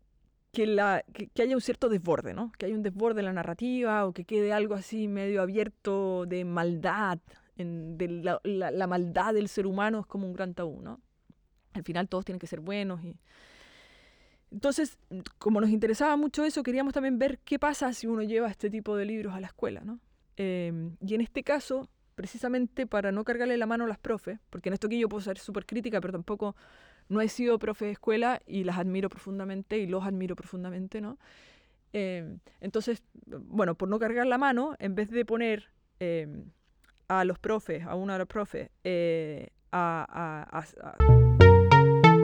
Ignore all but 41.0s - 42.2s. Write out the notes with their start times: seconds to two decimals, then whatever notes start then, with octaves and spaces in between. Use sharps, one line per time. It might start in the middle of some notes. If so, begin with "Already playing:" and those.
Already playing: C#2 A4
41.09 B2
41.40 F#2 A#4
41.71 C#3 A#4
42.03 E3 A4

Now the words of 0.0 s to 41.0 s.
que, la, que, haya un cierto desborde, ¿no? Que haya un desborde en la narrativa o que quede algo así medio abierto de maldad, de la, maldad del ser humano es como un gran tabú, ¿no? Al final todos tienen que ser buenos y... Entonces, como nos interesaba mucho eso, queríamos también ver qué pasa si uno lleva este tipo de libros a la escuela, ¿no? Eh, y en este caso, precisamente para no cargarle la mano a las profes, porque en esto aquí yo puedo ser súper crítica, pero tampoco no he sido profe de escuela y las admiro profundamente y los admiro profundamente, ¿no? Eh, entonces, bueno, por no cargar la mano, en vez de poner eh, a los profes, a uno de los profes, eh, a,